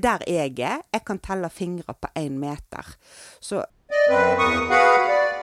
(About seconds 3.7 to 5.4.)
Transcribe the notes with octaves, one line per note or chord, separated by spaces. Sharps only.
D5 D#5
F#2 C4 B4
E2 A#3 C#6 D#6
F#4 G#4 B4 F5 F#5
D5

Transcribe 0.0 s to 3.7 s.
er der jeg er. Jeg kan telle fingre på én meter. Så